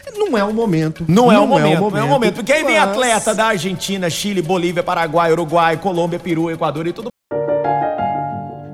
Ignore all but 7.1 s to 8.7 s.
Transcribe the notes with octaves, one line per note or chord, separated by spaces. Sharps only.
D3 A#4 D5
D3 A#4 D5
D3 F5 G#5
D3 D#5 G5
G2 F5 G#5
D3
G2
D3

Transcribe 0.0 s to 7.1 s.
Não é o momento. Não, é o momento, não é o momento. Porque aí vem atleta da Argentina, Chile, Bolívia, Paraguai, Uruguai, Colômbia, Peru, Equador e tudo